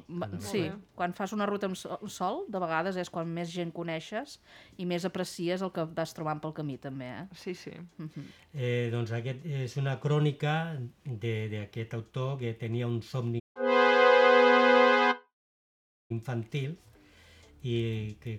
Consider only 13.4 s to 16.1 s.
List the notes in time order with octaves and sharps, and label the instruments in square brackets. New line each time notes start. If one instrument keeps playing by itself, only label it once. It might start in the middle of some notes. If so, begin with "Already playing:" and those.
[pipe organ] B3 G#4 B4 C5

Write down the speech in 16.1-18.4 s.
infantil i que